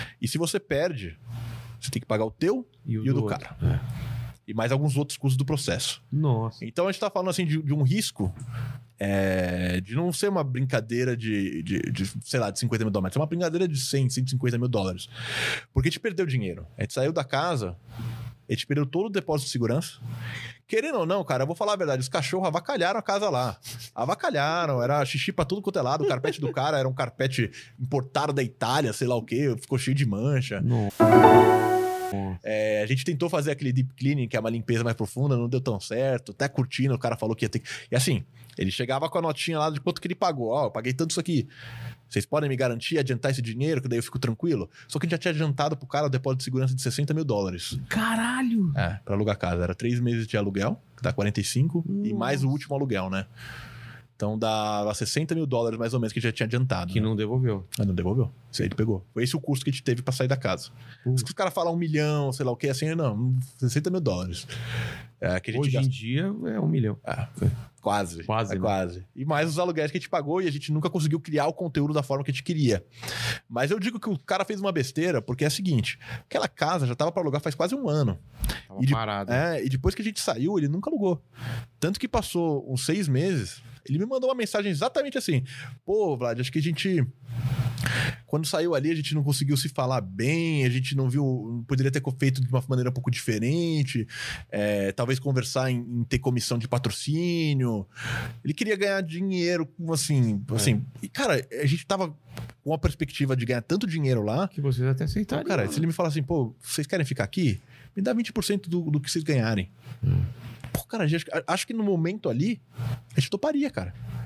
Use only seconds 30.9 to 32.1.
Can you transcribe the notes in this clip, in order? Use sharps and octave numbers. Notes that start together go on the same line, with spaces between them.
A2 E4 E5
A2 F#4 F#5
A4 A5
A2 F#4 F#5